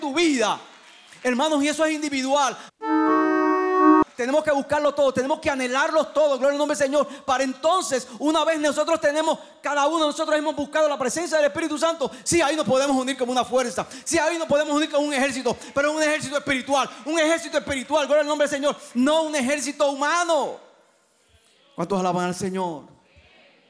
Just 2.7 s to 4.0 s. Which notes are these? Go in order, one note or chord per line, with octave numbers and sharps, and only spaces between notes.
D#4 A4
F#4
D#4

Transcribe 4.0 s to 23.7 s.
Tenemos que buscarlo todo, tenemos que anhelarlo todo, gloria al nombre del Señor. Para entonces, una vez nosotros tenemos, cada uno de nosotros hemos buscado la presencia del Espíritu Santo, sí, ahí nos podemos unir como una fuerza, sí, ahí nos podemos unir como un ejército, pero un ejército espiritual, un ejército espiritual, gloria al nombre del Señor, no un ejército humano. ¿Cuántos alaban al Señor?